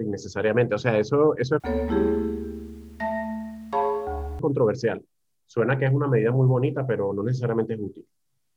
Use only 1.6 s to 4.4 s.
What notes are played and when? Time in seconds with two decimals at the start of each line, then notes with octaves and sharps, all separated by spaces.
1.64 D2 A#3 B3 A4 C#5
1.88 G3 A3 E4 G4 G#4
3.00 A3 E5 A#6
3.73 G#4 C#5 F5 A5 B5 C#6
4.07 D2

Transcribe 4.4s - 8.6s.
controversial. Suena que es una medida muy bonita, pero no necesariamente es útil.